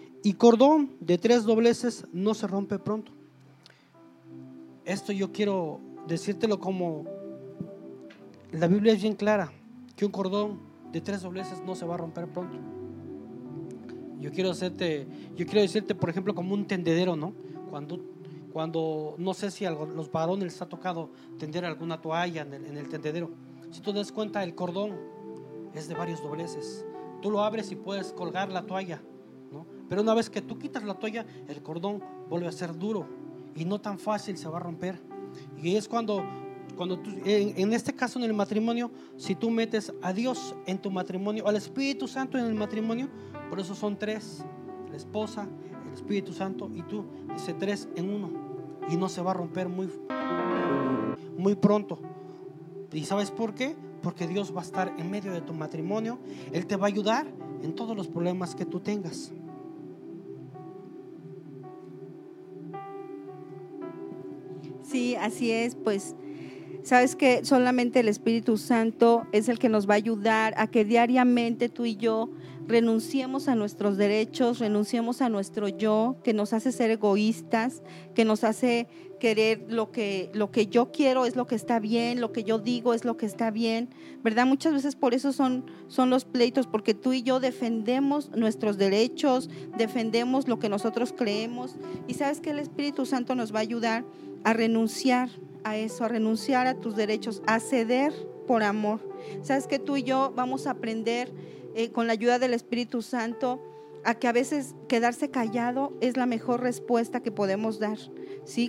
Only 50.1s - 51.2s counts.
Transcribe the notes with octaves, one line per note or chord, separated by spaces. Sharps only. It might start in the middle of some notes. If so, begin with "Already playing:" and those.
Already playing: C4 D#4
C4 D#4
F3
F#3 A#3
C#4
F3 A3 C4
C#3
C3
A2